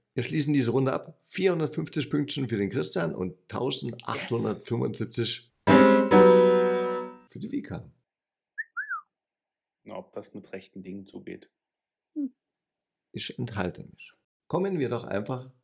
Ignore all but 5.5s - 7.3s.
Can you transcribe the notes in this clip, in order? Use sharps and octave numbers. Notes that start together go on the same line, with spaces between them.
G3 G#3 C4 C#4
F#3 G3 B3 D#4